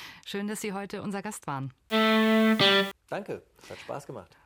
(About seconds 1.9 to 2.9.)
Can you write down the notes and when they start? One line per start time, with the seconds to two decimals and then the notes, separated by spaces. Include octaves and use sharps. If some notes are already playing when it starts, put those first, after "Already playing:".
Already playing: A3
2.61 G3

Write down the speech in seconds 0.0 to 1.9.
Schön, dass Sie heute unser Gast waren.